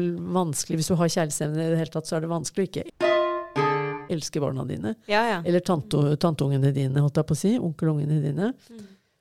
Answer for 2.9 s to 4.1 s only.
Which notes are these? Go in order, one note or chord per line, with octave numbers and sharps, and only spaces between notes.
F4 D#5 E5
D3 G#4 A4